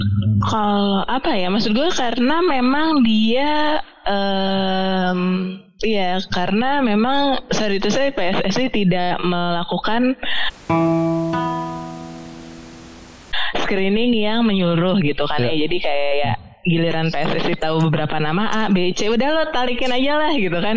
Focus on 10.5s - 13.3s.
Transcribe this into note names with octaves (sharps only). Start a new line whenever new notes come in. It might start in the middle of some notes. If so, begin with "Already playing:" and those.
E3
B3